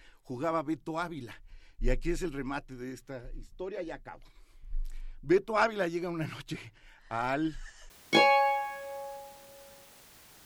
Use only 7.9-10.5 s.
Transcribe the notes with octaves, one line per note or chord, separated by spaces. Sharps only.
C#5 G#5 C#6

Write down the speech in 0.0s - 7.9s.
jugaba Beto Ávila. Y aquí es el remate de esta historia y acabo. Beto Ávila llega una noche al